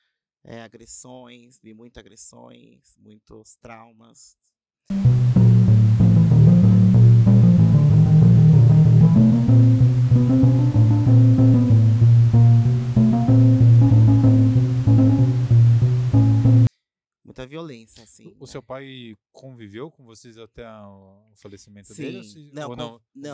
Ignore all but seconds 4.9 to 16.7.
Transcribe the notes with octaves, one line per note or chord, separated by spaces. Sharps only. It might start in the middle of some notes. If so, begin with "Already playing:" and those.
Already playing: G3
B2
A#2 F#3
A2
A2 F3
E3
A#2 D#3
F3
A2 F#3
A#2
A#2 G3
F3
A2 E3
D3
A2 D#3
D#3
A#2 F3
D#3
A#2 D3
D#3
A#2 D#3
E3
B2 A3
A#3
A#2 C4
B2
B2 B3
C4
B2 C#4
D4
A2 D4
D4
A#2 C4
A#2 C4
B3
A2
A#2
A#2 A#3
B2
B2 A3
A#3
A#2 C4
A#2
C#4
A2 D4
C#4
A2 C4
B2
A2 C#4
C4
C#4
B2
A#2
B2
A2 C#4
A#2 C4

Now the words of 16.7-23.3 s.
muita violência, assim. O né? seu pai conviveu com vocês até o falecimento Sim. dele? Ou, se- Não, ou não, não.